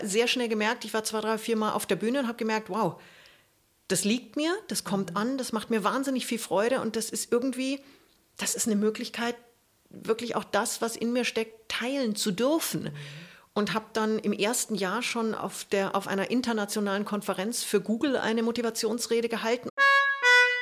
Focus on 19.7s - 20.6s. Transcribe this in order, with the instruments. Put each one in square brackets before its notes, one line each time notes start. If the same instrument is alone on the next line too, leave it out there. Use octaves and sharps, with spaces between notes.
[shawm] C#5
B4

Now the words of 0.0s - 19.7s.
sehr schnell gemerkt, ich war zwei, drei, vier Mal auf der Bühne und habe gemerkt, wow, das liegt mir, das kommt an, das macht mir wahnsinnig viel Freude und das ist irgendwie, das ist eine Möglichkeit, wirklich auch das, was in mir steckt, teilen zu dürfen. Und habe dann im ersten Jahr schon auf, der, auf einer internationalen Konferenz für Google eine Motivationsrede gehalten.